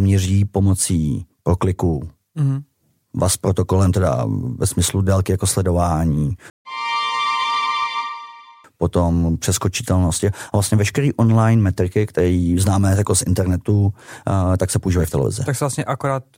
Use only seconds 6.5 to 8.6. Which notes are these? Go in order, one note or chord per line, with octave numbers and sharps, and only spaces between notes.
A#5 C6 D6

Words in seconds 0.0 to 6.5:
měří pomocí prokliků. Mm-hmm. VAS protokolem, teda ve smyslu délky jako sledování,